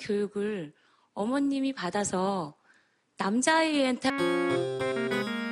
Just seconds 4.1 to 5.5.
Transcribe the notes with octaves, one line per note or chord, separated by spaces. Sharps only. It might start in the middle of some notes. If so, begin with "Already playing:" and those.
Already playing: C#4
F3
C3
C3 C4
A#3
G#3 B3
A#3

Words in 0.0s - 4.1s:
교육을 어머님이 받아서 남자아이한테